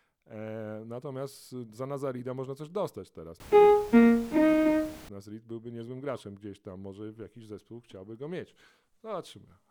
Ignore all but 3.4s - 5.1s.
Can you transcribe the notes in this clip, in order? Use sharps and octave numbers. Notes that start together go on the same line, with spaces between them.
G#4
A#3
D#4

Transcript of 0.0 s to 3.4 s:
E, natomiast za Nazarida można coś dostać teraz.